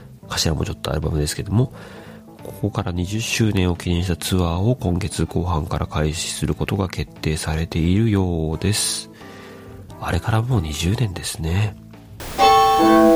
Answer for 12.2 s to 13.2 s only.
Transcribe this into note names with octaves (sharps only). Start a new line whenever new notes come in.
A4 G5 C#6
A3 E4 B4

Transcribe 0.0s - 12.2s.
頭文字取ったアルバムですけども、ここから20周年を記念したツアーを今月後半から開始することが決定されているようです。あれからもう20年ですね。